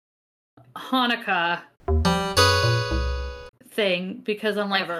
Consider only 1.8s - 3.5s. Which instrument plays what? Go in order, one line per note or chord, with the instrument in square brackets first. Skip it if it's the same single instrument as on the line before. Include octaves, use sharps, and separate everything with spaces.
[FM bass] D#2
[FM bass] F3 [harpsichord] G3
[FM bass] F#2 [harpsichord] G#4 B4 C#5
[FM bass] A#2
C2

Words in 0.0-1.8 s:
hanukkah